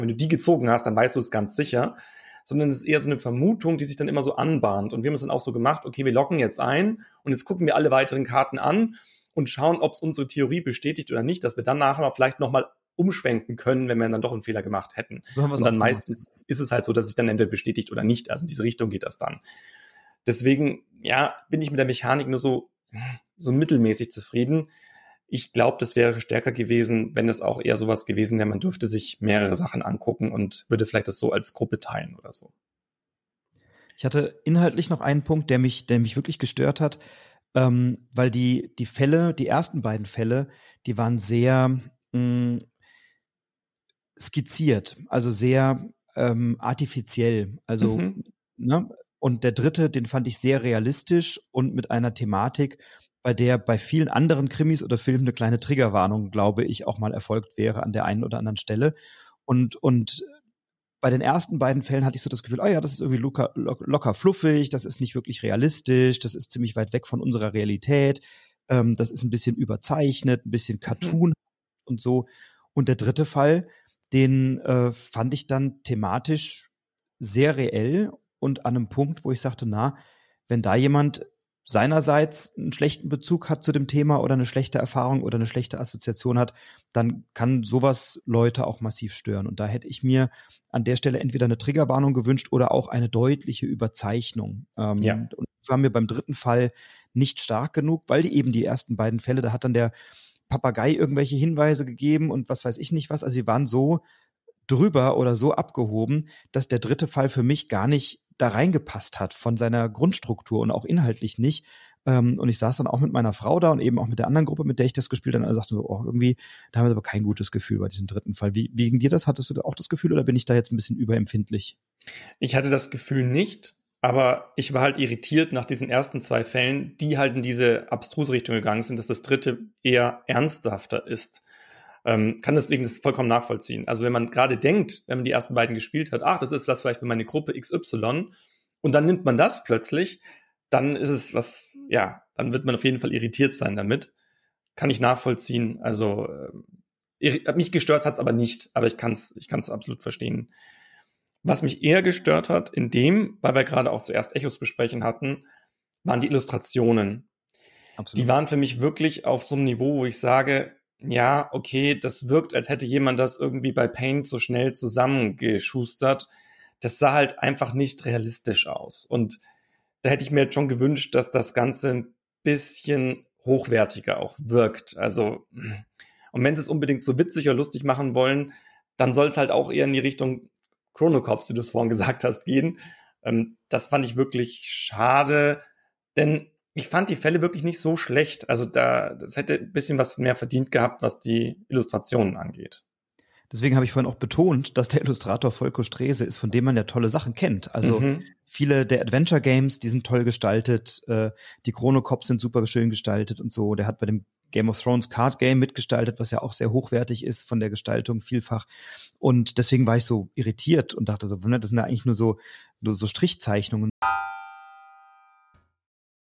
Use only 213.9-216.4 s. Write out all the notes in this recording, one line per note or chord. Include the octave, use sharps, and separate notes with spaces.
G5 A5 B5 D#6 F6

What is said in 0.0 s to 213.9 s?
wenn du die gezogen hast, dann weißt du es ganz sicher, sondern es ist eher so eine Vermutung, die sich dann immer so anbahnt. Und wir haben es dann auch so gemacht, okay, wir locken jetzt ein und jetzt gucken wir alle weiteren Karten an und schauen, ob es unsere Theorie bestätigt oder nicht, dass wir dann nachher vielleicht nochmal umschwenken können, wenn wir dann doch einen Fehler gemacht hätten. So und dann meistens ist es halt so, dass sich dann entweder bestätigt oder nicht. Also in diese Richtung geht das dann. Deswegen, ja, bin ich mit der Mechanik nur so so mittelmäßig zufrieden. Ich glaube, das wäre stärker gewesen, wenn es auch eher sowas gewesen wäre, man dürfte sich mehrere Sachen angucken und würde vielleicht das so als Gruppe teilen oder so. Ich hatte inhaltlich noch einen Punkt, der mich, der mich wirklich gestört hat, ähm, weil die, die Fälle, die ersten beiden Fälle, die waren sehr mh, mm, skizziert, also sehr ähm, artifiziell. Also, mhm. ne, und der dritte, den fand ich sehr realistisch und mit einer Thematik, bei der bei vielen anderen Krimis oder Filmen eine kleine Triggerwarnung, glaube ich, auch mal erfolgt wäre an der einen oder anderen Stelle. Und, und bei den ersten beiden Fällen hatte ich so das Gefühl, oh ja, das ist irgendwie locker, locker fluffig, das ist nicht wirklich realistisch, das ist ziemlich weit weg von unserer Realität, ähm, das ist ein bisschen überzeichnet, ein bisschen Cartoon mhm. und so. Und der dritte Fall, den äh, fand ich dann thematisch sehr reell und an einem Punkt, wo ich sagte, na, wenn da jemand seinerseits einen schlechten Bezug hat zu dem Thema oder eine schlechte Erfahrung oder eine schlechte Assoziation hat, dann kann sowas Leute auch massiv stören. Und da hätte ich mir an der Stelle entweder eine Triggerwarnung gewünscht oder auch eine deutliche Überzeichnung. Ähm, ja. Und das war mir beim dritten Fall nicht stark genug, weil die eben die ersten beiden Fälle, da hat dann der Papagei irgendwelche Hinweise gegeben und was weiß ich nicht was. Also sie waren so drüber oder so abgehoben, dass der dritte Fall für mich gar nicht da reingepasst hat von seiner Grundstruktur und auch inhaltlich nicht. Ähm, und ich saß dann auch mit meiner Frau da und eben auch mit der anderen Gruppe, mit der ich das gespielt habe, und alle so, oh, irgendwie, da haben wir aber kein gutes Gefühl bei diesem dritten Fall. Wie, wie dir das? Hattest du da auch das Gefühl oder bin ich da jetzt ein bisschen überempfindlich? Ich hatte das Gefühl nicht, aber ich war halt irritiert nach diesen ersten zwei Fällen, die halt in diese abstruse Richtung gegangen sind, dass das dritte eher ernsthafter ist ähm, kann deswegen das vollkommen nachvollziehen. Also wenn man gerade denkt, wenn man die ersten beiden gespielt hat, ach, das ist was vielleicht für meine Gruppe XY und dann nimmt man das plötzlich, dann ist es was, ja, dann wird man auf jeden Fall irritiert sein damit. Kann ich nachvollziehen. Also äh, mich gestört hat's aber nicht, aber ich kann's, ich kann's absolut verstehen. Was mich eher gestört hat, in dem, weil wir gerade auch zuerst Echos besprechen hatten, waren die Illustrationen. Absolut. Die waren für mich wirklich auf so einem Niveau, wo ich sage, ja, okay, das wirkt, als hätte jemand das irgendwie bei Paint so schnell zusammengeschustert. Das sah halt einfach nicht realistisch aus. Und da hätte ich mir jetzt schon gewünscht, dass das Ganze ein bisschen hochwertiger auch wirkt. Also, und wenn sie es unbedingt so witzig oder lustig machen wollen, dann soll es halt auch eher in die Richtung Chronocops, wie du es vorhin gesagt hast, gehen. Ähm, das fand ich wirklich schade, denn ich fand die Fälle wirklich nicht so schlecht. Also da, das hätte ein bisschen was mehr verdient gehabt, was die Illustrationen angeht. Deswegen habe ich vorhin auch betont, dass der Illustrator Volko Strese ist, von dem man ja tolle Sachen kennt. Also mhm. viele der Adventure Games, die sind toll gestaltet, äh, die Chrono Cops sind super schön gestaltet und so. Der hat bei dem Game of Thrones Card Game mitgestaltet, was ja auch sehr hochwertig ist von der Gestaltung vielfach. Und deswegen war ich so irritiert und dachte so, das sind ja eigentlich nur so, nur so Strichzeichnungen,